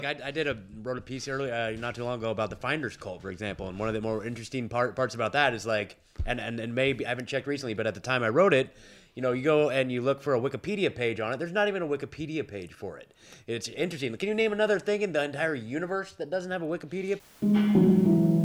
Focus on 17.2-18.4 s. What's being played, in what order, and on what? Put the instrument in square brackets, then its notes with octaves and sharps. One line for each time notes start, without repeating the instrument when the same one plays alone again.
[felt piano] G#3
F#3
E3